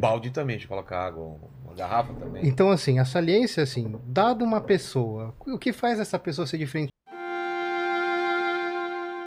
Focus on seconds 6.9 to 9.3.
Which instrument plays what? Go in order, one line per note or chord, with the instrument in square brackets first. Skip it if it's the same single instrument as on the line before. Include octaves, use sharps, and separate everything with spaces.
[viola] F4 G5